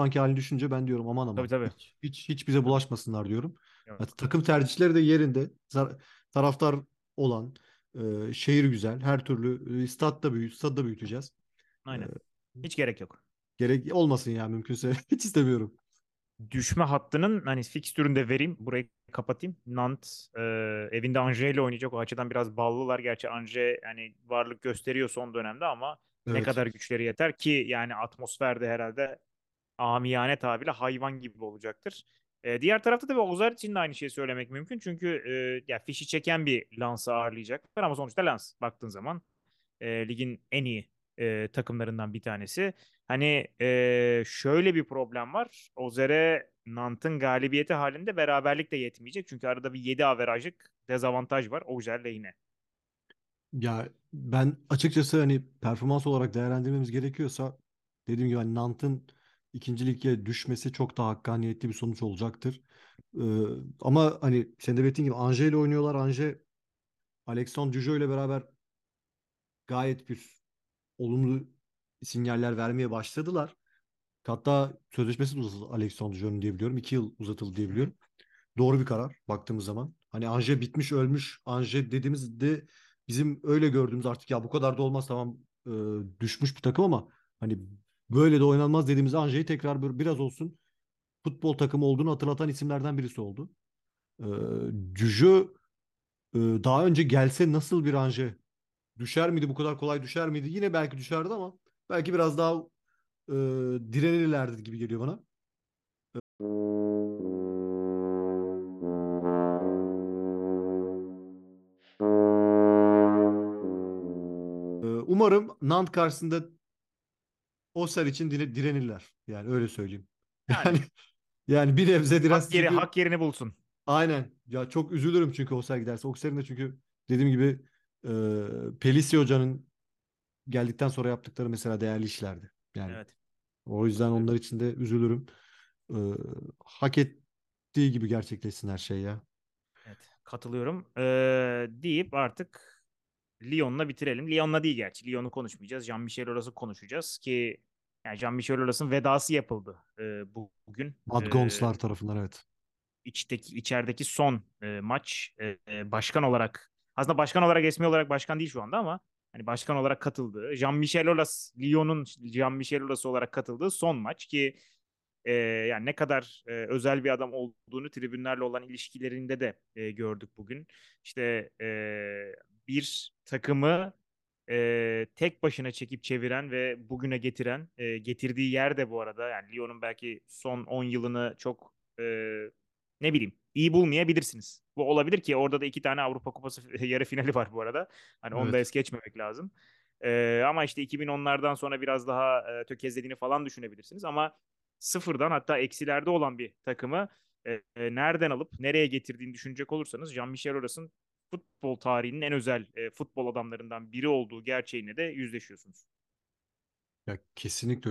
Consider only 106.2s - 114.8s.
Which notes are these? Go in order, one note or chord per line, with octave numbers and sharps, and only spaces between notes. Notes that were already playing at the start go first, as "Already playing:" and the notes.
G#2
F#2
F2
F2
F#2
G#2
F#2
F2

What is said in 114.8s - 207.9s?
umarım Nant karşısında Oser için dire- direnirler. Yani öyle söyleyeyim. Yani Yani yani bir nebze dirensin hak yeri çünkü hak yerini bulsun. aynen. Ya çok üzülürüm çünkü Oser giderse. Oser'in de çünkü dediğim gibi e, Pelisi Hoca'nın geldikten sonra yaptıkları mesela değerli işlerdi. Yani Evet. o yüzden onlar için de üzülürüm. E, hak ettiği gibi gerçekleşsin her şey ya. Katılıyorum. Ee, deyip artık Lyon'la bitirelim. Lyon'la değil gerçi. Lyon'u konuşmayacağız. Jean-Michel Aulas'ı konuşacağız ki yani Jean-Michel Aulas'ın vedası yapıldı e, bu- bugün. Bad E, Gonslar tarafından evet. içteki içerideki son e, maç e, e, başkan olarak aslında başkan olarak resmi olarak başkan değil şu anda ama hani başkan olarak katıldığı Jean-Michel Aulas Lyon'un Jean-Michel Aulas olarak katıldığı son maç ki e, yani ne kadar e, özel bir adam olduğunu tribünlerle olan ilişkilerinde de e, gördük bugün. İşte e, bir takımı e, tek başına çekip çeviren ve bugüne getiren, e, getirdiği yer de bu arada yani Lyon'un belki son 10 yılını çok e, ne bileyim iyi bulmayabilirsiniz. Bu olabilir ki orada da iki tane Avrupa Kupası yarı finali var bu arada. Hani onu da Evet. es geçmemek lazım. E, ama işte 2010'lardan sonra biraz daha e, tökezlediğini falan düşünebilirsiniz. Ama sıfırdan hatta eksilerde olan bir takımı e, e, nereden alıp nereye getirdiğini düşünecek olursanız Jean-Michel Aulas'ın futbol tarihinin en özel e, futbol adamlarından biri olduğu gerçeğine de yüzleşiyorsunuz. Ya kesinlikle